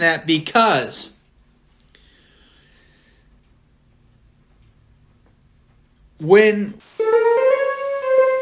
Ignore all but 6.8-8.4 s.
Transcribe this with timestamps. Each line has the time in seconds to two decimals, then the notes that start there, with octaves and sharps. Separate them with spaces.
7.00 A4
7.13 A#4
7.24 A#4
7.37 C5
7.50 C#5
8.02 C5
8.18 C5